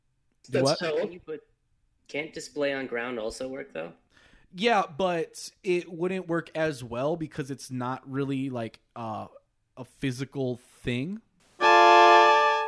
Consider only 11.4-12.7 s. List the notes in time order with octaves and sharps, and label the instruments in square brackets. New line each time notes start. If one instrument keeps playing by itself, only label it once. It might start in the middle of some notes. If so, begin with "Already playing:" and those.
[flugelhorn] F4 [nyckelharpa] A4 [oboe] D5 [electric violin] G#5 A5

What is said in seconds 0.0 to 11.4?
That's What? hell. can't you put can't display on ground also work though? Yeah, but it wouldn't work as well because it's not really like uh, a physical thing.